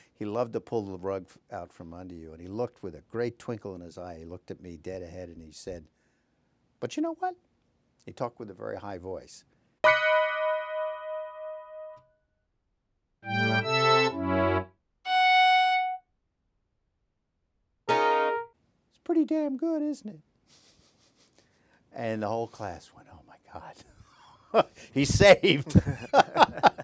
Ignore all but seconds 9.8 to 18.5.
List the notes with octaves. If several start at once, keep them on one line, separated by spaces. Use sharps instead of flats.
D#5 B5 D6 F#6 B6 C#7
A2 G3 G5
C3 A4 E5 E6
F#2 C#4 E4
F#5
C#4 D#4 F4 G#4 A#4